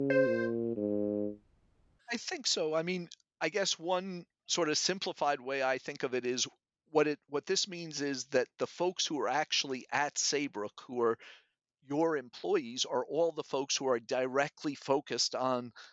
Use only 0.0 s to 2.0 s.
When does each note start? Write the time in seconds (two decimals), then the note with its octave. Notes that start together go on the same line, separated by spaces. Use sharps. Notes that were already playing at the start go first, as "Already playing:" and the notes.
Already playing: C#3
0.10 C5
0.27 A#2
0.76 G#2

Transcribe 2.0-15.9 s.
I think so. I mean, I guess one sort of simplified way I think of it is what it what this means is that the folks who are actually at Saybrook, who are your employees, are all the folks who are directly focused on